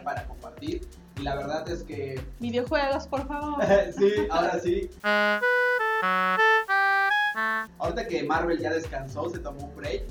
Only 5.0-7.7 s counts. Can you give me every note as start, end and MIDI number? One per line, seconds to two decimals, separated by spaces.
5.05 5.35 56
5.42 5.75 71
5.79 5.98 69
6.02 6.37 54
6.38 6.58 69
6.69 7.09 67
7.10 7.30 80
7.36 7.60 57